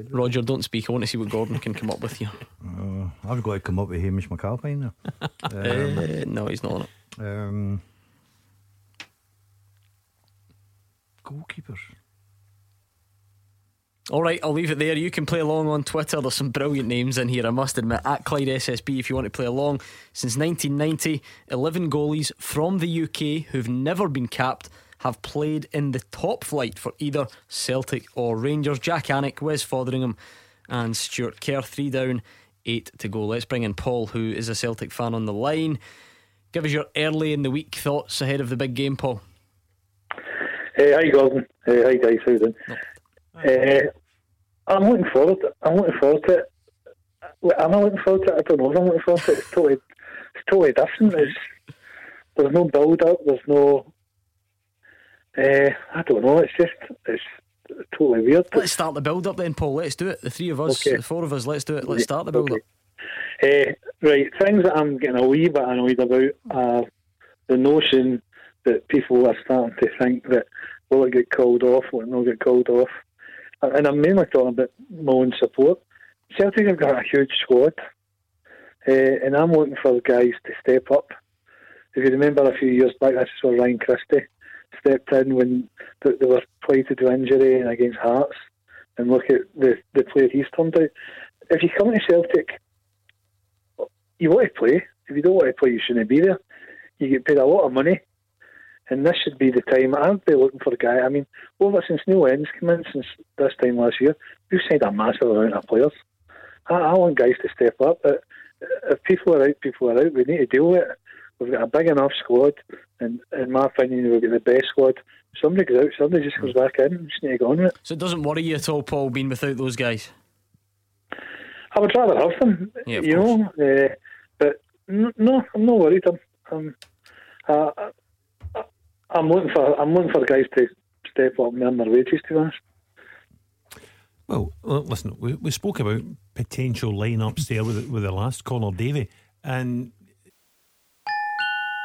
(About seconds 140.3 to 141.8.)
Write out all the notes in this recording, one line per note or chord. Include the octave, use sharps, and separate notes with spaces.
G#5 A6
F#6 F7 G7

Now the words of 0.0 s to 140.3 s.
with Roger, don't speak. I want to see what Gordon can come up with here. Uh, I've got to come up with Hamish McAlpine now. Uh, no, he's not on it. Um, goalkeepers. All right, I'll leave it there. You can play along on Twitter. There's some brilliant names in here, I must admit. At Clyde SSB, if you want to play along. Since 1990, 11 goalies from the UK who've never been capped have played in the top flight for either Celtic or Rangers. Jak Alnwick, Wes Foderingham, and Stuart Kerr. Three down, eight to go. Let's bring in Paul, who is a Celtic fan on the line. Give us your early in the week thoughts ahead of the big game, Paul. Hey, hi Gordon. Hey, hi guys. How you doing? Uh, I'm looking forward. To, I'm looking forward to it. Am I looking forward to it? I don't know. I'm looking forward to it. It's totally, it's totally different. It's, there's no build up. There's no. Uh, I don't know. It's just it's totally weird. Let's start the build up then, Paul. Let's do it. The three of us, Okay. the four of us, let's do it. Let's start the build up. Uh, right, things that I'm getting a wee bit annoyed about are the notion that people are starting to think that will it get called off, will it not get called off. And I'm mainly talking about my own support. Celtic have got a huge squad, uh, and I'm looking for the guys to step up. If you remember a few years back, this is where Ryan Christie stepped in when th- they were plated with injury and against Hearts, and look at the, the player he's turned out. If you come to Celtic, you want to play. If you don't want to play, you shouldn't be there. You get paid a lot of money, and this should be the time. I'd be looking for a guy. I mean, over since Neil Lenz came in since this time last year, we've signed a massive amount of players. I, I want guys to step up. But if people are out, people are out. We need to deal with it. We've got a big enough squad, and in my opinion, we've got the best squad. Somebody goes out, somebody just comes back in. We just need to go on with it. So it doesn't worry you at all, Paul, being without those guys? I would rather have them, Yeah, you know. Uh, but n- no, I'm not worried. I'm, I'm, uh, I'm looking for, I'm looking for guys to step up and earn their wages. To honest. Well, listen, we, we spoke about potential lineups there with with the last caller, Davy, and